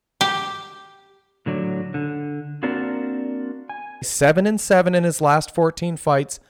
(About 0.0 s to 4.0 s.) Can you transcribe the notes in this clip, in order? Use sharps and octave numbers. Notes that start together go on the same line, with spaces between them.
G4
A2 D3 F#3 D5
D3
A#3 C4 D4 F#4 A#4 D5
G#5